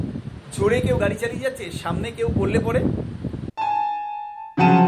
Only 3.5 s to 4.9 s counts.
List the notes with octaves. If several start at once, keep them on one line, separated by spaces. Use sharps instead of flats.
G#5 A5
C#3 F3 F#3 F#5 A5 D#7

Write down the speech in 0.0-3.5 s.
জোরে কেউ গাড়ি চালিয়ে যাচ্ছে, সামনে কেউ পড়লে পড়ে,